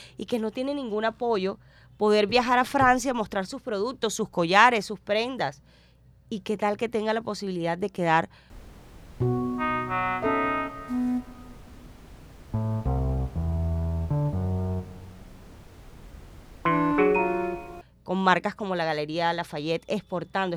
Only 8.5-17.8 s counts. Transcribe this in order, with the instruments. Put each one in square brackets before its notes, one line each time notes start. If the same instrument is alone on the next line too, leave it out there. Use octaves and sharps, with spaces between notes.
[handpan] B2 F#4
[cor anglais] D#4
F#3
[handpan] C#4 A4 E5 [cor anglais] D#4
[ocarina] B3
[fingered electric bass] A2
C2
E2
D3
F#2
[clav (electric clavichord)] E3 [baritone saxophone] D4 [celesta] C6
[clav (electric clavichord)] F#3 F#4 [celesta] G#4
[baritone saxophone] F4 [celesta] A#5 D#7